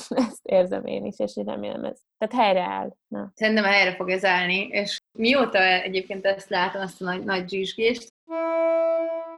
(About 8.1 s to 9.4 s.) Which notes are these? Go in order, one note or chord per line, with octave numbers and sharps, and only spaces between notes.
E4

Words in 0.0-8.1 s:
ezt érzem én is, és remélem ez. Tehát helyreáll. Na. Szerintem helyre fog ez állni, és mióta egyébként ezt látom, azt a nagy, nagy zsizsgést,